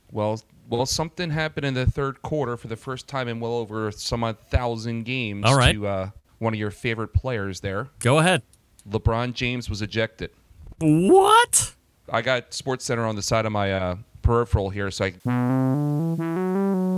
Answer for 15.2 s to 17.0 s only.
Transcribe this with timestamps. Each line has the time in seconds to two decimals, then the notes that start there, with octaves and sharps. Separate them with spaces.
15.25 B2
15.50 C3
15.74 D3
15.99 E3
16.18 E3
16.36 F#3
16.55 G3
16.74 F#3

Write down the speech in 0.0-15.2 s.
Well, well, something happened in the third quarter for the first time in well over some odd thousand games All right. to uh, one of your favorite players there. Go ahead. LeBron James was ejected. What? I got Sports Center on the side of my uh, peripheral here so I can